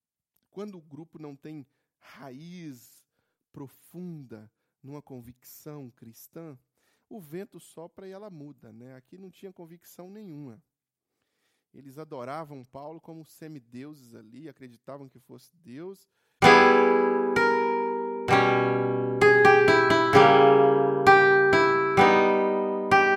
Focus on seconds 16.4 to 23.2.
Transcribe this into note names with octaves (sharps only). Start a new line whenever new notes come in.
G3 B3 E4 G#4
A#4
B2 G3 C#4
G#4
G4
E4
E4
C#3 G3 A#3
G4
E4
G3 B3 D#4
G4